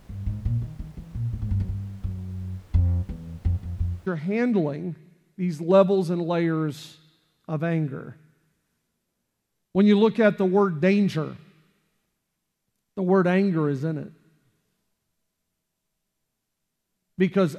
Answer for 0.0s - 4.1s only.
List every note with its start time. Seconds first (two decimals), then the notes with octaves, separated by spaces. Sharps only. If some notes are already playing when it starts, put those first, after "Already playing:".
0.09 G2
0.26 G#2
0.45 A#2
0.62 D#3
0.79 D#3
0.97 E3
1.15 A#2
1.33 A2
1.42 G#2
1.51 G2
1.60 F#2
1.68 G2
2.04 F#2
2.74 F2
3.09 E2
3.45 F2
3.63 F2
3.80 F2